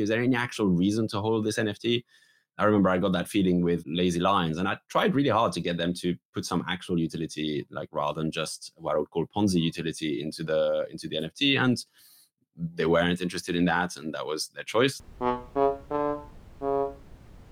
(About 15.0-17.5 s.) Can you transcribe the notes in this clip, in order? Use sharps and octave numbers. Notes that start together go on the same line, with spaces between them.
B2
C#3
D3
C#3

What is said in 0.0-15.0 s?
Is there any actual reason to hold this nft i remember i got that feeling with lazy lions and i tried really hard to get them to put some actual utility like rather than just what i would call ponzi utility into the into the nft and they weren't interested in that and that was their choice.